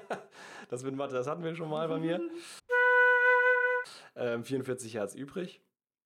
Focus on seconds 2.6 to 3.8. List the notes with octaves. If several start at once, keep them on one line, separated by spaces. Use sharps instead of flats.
B4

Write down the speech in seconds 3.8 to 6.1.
Ähm, 44 Yards übrig.